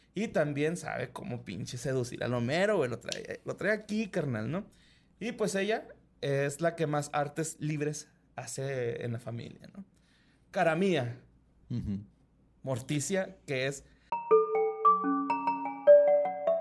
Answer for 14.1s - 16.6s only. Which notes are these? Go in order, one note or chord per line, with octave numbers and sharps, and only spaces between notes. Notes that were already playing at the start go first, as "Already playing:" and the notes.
A#5
A4
G5
D6
C#4
A#5
A#5
G#5
D5
F#5
F#5
E5